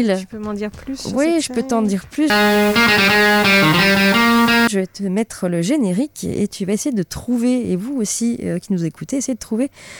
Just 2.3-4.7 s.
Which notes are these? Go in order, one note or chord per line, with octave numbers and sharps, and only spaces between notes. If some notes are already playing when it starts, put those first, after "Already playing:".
Already playing: G#3
A#3
G#3
G3
G#3
G3
D#3
F3
G3
G3
A#3
A#3